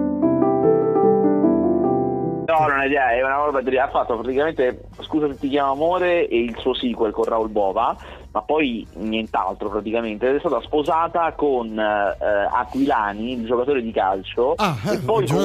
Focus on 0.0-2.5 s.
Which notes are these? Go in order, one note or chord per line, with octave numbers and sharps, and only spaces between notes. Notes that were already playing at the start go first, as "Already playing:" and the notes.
Already playing: E2 G3 C4 D4
C3 E4
G4
E3 A4
A4
G4
G3 A4
D4
E2 E4
F4
C3 G4
E3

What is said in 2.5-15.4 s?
No, non è idea, è una roba di... ha fatto praticamente Scusa se ti chiamo amore e il suo sequel con Raul Bova, ma poi nient'altro praticamente. È stata sposata con eh, Aquilani, il giocatore di calcio, ah, e, eh, poi con